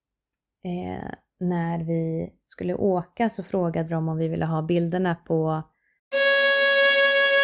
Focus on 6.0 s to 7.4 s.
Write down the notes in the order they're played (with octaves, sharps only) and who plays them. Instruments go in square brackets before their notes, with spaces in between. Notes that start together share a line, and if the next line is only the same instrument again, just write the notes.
[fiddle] C#5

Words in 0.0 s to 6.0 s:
eh, när vi skulle åka så frågade de om vi ville ha bilderna på